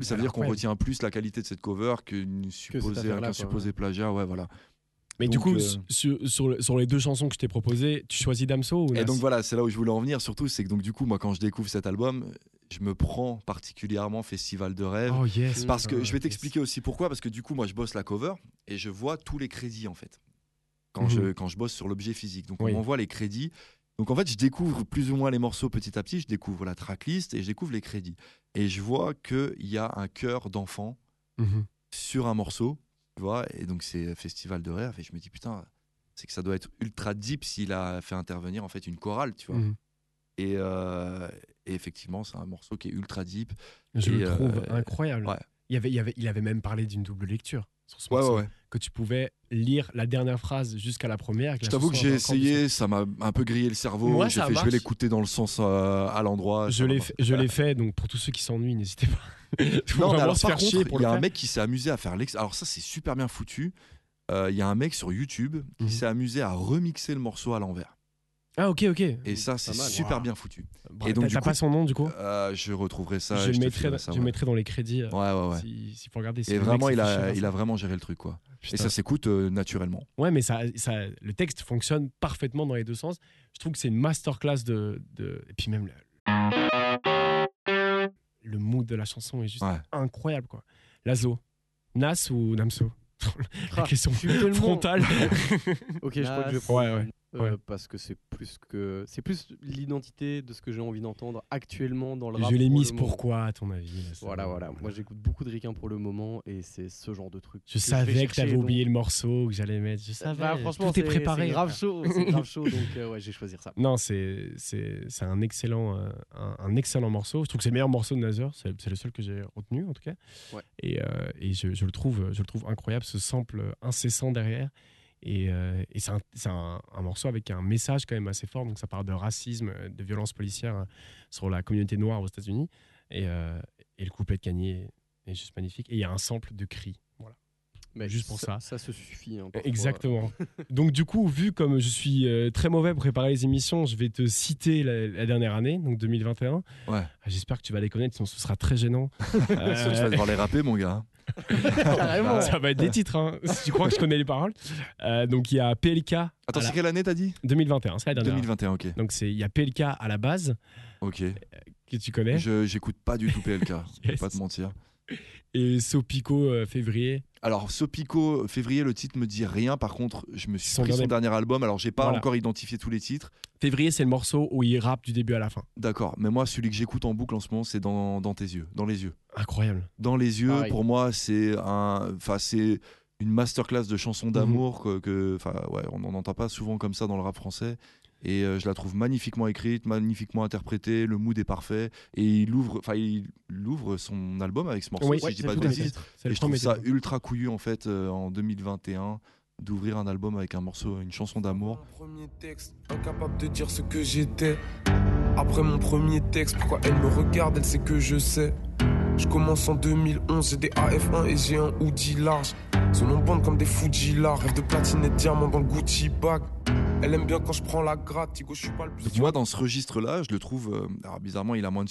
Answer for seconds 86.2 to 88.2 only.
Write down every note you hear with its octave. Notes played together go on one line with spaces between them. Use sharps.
G#2
B3 D#4
B3 D#5
G4 C#5
G3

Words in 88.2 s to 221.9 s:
le mood de la chanson est juste Ouais. incroyable, quoi. Lazo, Nas ou Namso? La Ah, question frontale. Ok, je crois que je vais Ouais, prendre, ouais. Euh, ouais. parce que c'est plus que c'est plus l'identité de ce que j'ai envie d'entendre actuellement dans le rap. Je l'ai mise pourquoi, à ton avis Voilà, voilà. Moi, j'écoute beaucoup de Ricain pour le moment et c'est ce genre de truc. Je que savais vais que t'avais donc- oublié le morceau que j'allais mettre. Je savais. Bah, franchement, tout est préparé. C'est grave chaud, c'est grave chaud, donc euh, ouais, je vais choisir ça. Non, c'est c'est c'est un excellent euh, un, un excellent morceau. Je trouve que c'est le meilleur morceau de Nazar. C'est c'est le seul que j'ai retenu en tout cas. Ouais. Et, euh, et je, je le trouve je le trouve incroyable ce sample incessant derrière. Et, euh, et c'est un, c'est un- un morceau avec un message quand même assez fort. Donc ça parle de racisme, euh, de violence policière euh, sur la communauté noire aux États-Unis. Et, euh, et le couplet de Kanye est, est juste magnifique. Et il y a un sample de cri. Voilà. Mais Juste pour ça. Ça se suffit. hein. Exactement. donc du coup, vu comme je suis euh, très mauvais pour préparer les émissions, je vais te citer la, la dernière année, donc 2021. Ouais. Ah, J'espère que tu vas les connaître, sinon ce sera très gênant. Tu vas devoir les rapper, mon gars. Carrément. Ça va être des titres, hein, si tu crois que je connais les paroles. Euh, donc il y a PLK. Attends, à c'est la- quelle année t'as dit? 2021, c'est la dernière. 2021, ok. Donc c'est il y a PLK à la base Ok. que tu connais Je j'écoute pas du tout PLK. Je vais Yes. pas te mentir. Et Sopico euh, février. Alors, Sopico, février, le titre me dit rien. Par contre, je me suis Son pris son dernier- album. Alors, j'ai pas Voilà. encore identifié tous les titres. Février c'est le morceau où il rappe du début à la fin. D'accord. Mais moi, celui que j'écoute en boucle en ce moment, c'est dans, dans tes yeux. Dans les yeux. Incroyable. Dans les yeux, Pareil. pour moi, c'est un. Enfin, c'est une masterclass de chansons d'amour que- que. Enfin, ouais, on n'en entend pas souvent comme ça dans le rap français. Et euh, je la trouve magnifiquement écrite, magnifiquement interprétée. Le mood est parfait. Et il ouvre, enfin, il ouvre son album avec ce morceau. Oui, si Ouais, je dis c'est pas de bêtises. Et je trouve ça ultra couillu en fait euh, en 2021 d'ouvrir un album avec un morceau, une chanson d'amour. Mon premier texte, incapable de dire ce que j'étais. Après mon premier texte, pourquoi elle me regarde, elle sait que je sais. Je commence en 2011, j'ai des AF1 et j'ai un hoodie large. Son nom bande comme des Fujila, rêve de platine et de diamant dans le Gucci bag. Elle aime bien quand je prends la gratte, Tigo, je suis pas le plus. Donc moi dans ce registre-là, je le trouve, euh, alors bizarrement il a moins de